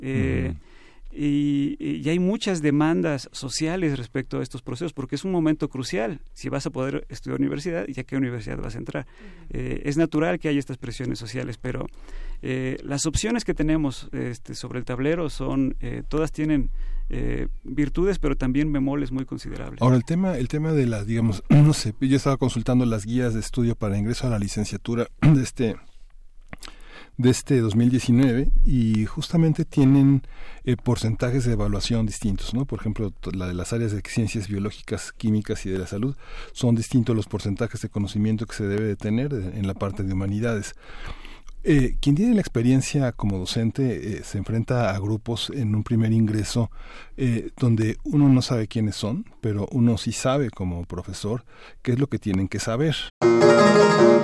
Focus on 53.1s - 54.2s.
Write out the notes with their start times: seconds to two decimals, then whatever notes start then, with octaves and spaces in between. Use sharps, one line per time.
53.22 A#2
53.41 A#2 G#4
53.49 A#4
53.58 G#3 G#4
53.66 A#4
53.74 G#4
53.79 G#3 A#4
53.90 G#4
53.98 A#2